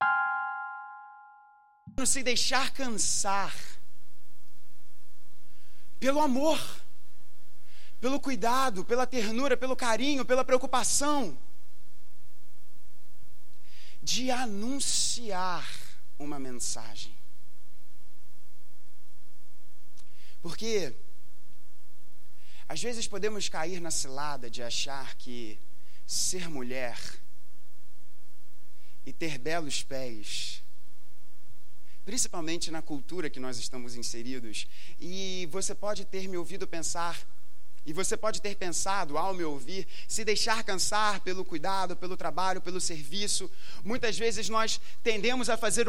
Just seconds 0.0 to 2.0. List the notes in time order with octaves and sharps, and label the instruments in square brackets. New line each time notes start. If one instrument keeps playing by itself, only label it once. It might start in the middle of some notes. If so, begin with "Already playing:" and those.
[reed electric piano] G5 G#5 C6 F6